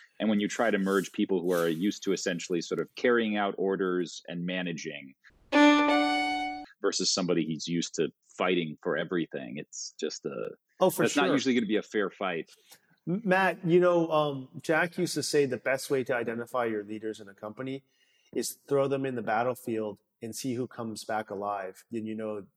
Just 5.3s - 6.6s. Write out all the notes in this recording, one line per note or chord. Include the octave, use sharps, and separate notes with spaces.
D4
F#5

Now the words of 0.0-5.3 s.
And when you try to merge people who are used to essentially sort of carrying out orders and managing